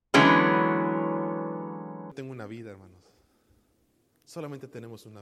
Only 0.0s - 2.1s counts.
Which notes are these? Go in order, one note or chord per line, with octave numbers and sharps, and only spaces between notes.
D3 E3 F#3 G#3 B3 C#4